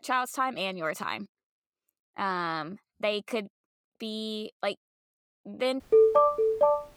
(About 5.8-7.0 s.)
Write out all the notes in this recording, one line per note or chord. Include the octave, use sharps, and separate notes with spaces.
A4
D5 A5 D6
A4
D5 A5 D6